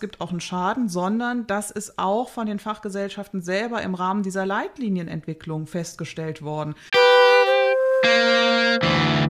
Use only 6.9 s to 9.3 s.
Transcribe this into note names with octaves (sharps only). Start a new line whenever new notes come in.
G4 B4
C5
A#3
D2 E3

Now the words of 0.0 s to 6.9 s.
gibt auch einen Schaden, sondern das ist auch von den Fachgesellschaften selber im Rahmen dieser Leitlinienentwicklung festgestellt worden.